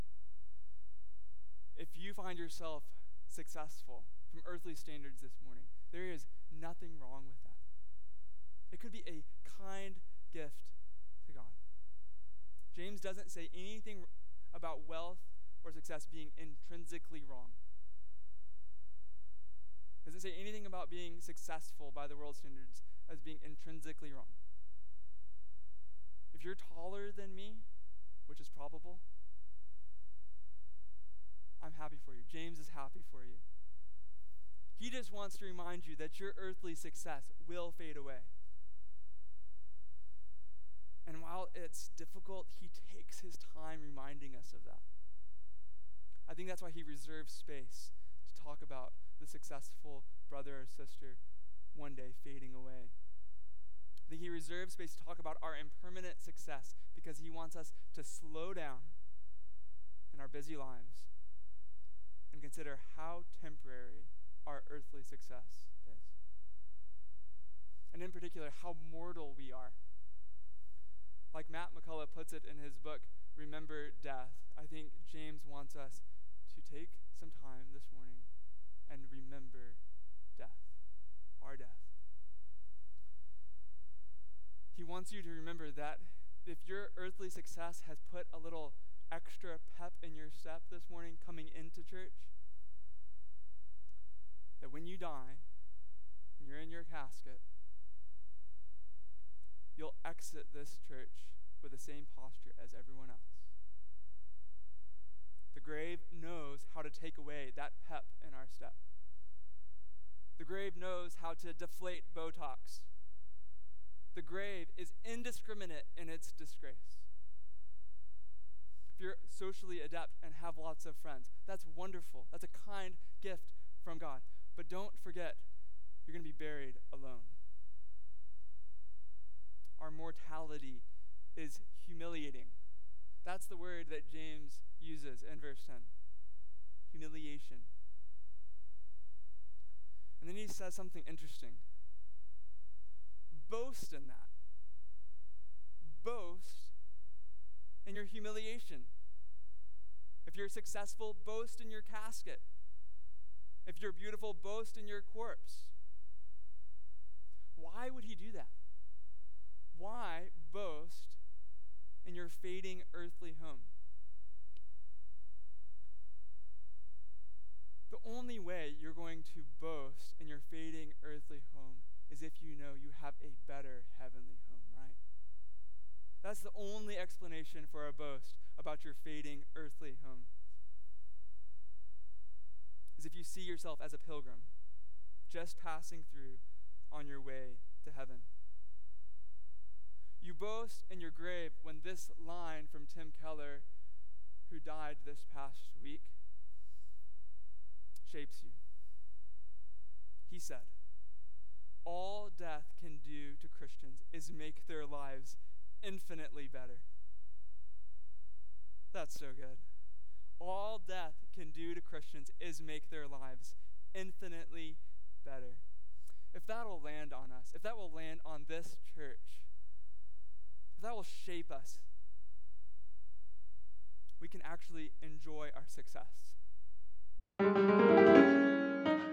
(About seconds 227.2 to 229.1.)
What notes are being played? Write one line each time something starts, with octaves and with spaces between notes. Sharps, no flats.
G3
G#3
G3
G#3
A#3
E4
G4
E4
C#4
D#4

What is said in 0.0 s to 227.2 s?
If you find yourself successful from earthly standards this morning, there is nothing wrong with that. It could be a kind gift to God. James doesn't say anything about wealth or success being intrinsically wrong. Doesn't say anything about being successful by the world standards as being intrinsically wrong. If you're taller than me, which is probable, I'm happy for you. James is happy for you. He just wants to remind you that your earthly success will fade away. And while it's difficult, he takes his time reminding us of that. I think that's why he reserves space to talk about the successful brother or sister one day fading away. Think he reserves space to talk about our impermanent success because he wants us to slow down in our busy lives and consider how temporary our earthly success is. And in particular, how mortal we are. Like Matt McCullough puts it in his book, Remember Death, I think James wants us to take some time this morning and remember death, our death. He wants you to remember that if your earthly success has put a little extra pep in your step this morning coming into church, that when you die and you're in your casket, you'll exit this church with the same posture as everyone else. The grave knows how to take away that pep in our step. The grave knows how to deflate Botox. The grave is indiscriminate in its disgrace. If you're socially adept and have lots of friends, that's wonderful. That's a kind gift from God. But don't forget, you're going to be buried alone. Our mortality is humiliating. That's the word that James uses in verse 10 humiliation. And then he says something interesting boast in that. Boast in your humiliation. If you're successful, boast in your casket. If you're beautiful, boast in your corpse. Why would he do that? Why boast in your fading earthly home. The only way you're going to boast in your fading earthly home is if you know you have a better heavenly home, right? That's the only explanation for a boast about your fading earthly home. Is if you see yourself as a pilgrim, just passing through on your way to heaven. You boast in your grave when this line from Tim Keller, who died this past week, shapes you. He said, All death can do to Christians is make their lives infinitely better. That's so good. All death can do to Christians is make their lives infinitely better. If that will land on us, if that will land on this church, if that will shape us, we can actually enjoy our success.